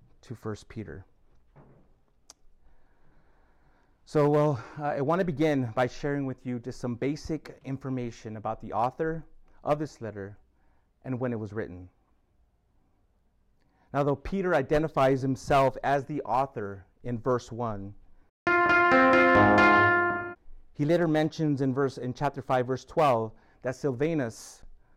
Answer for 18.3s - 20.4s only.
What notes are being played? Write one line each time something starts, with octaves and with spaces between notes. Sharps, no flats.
F4
F4
C4
F4
G#2
F4